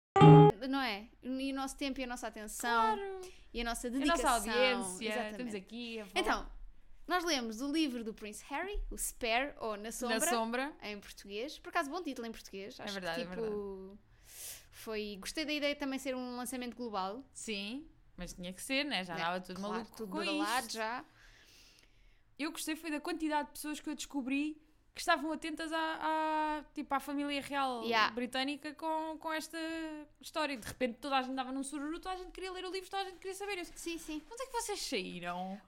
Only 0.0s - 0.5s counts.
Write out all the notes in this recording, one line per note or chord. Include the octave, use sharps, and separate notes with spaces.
G4
D#3 B3 D4 G#4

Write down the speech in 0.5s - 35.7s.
não é, não é? E o nosso tempo e a nossa atenção Claro. e a nossa A dedicação. nossa audiência. Exatamente. Estamos aqui a falar Então, nós lemos o livro do Prince Harry, o Spare, ou Na Sombra, na sombra. em português. Por acaso, bom título em português. Acho verdade, é que, tipo, Foi... Gostei da ideia de também ser um lançamento global. Sim, mas tinha que ser, né? Já né? andava tudo Claro, maluco tudo com isto. já. Eu gostei foi da quantidade de pessoas que eu descobri que estavam atentas à, à, tipo, à família real Yeah. britânica com, com esta história. De repente toda a gente dava num sururu, toda a gente queria ler o livro, toda a gente queria saber. Eu Sim, sim. onde é que vocês saíram?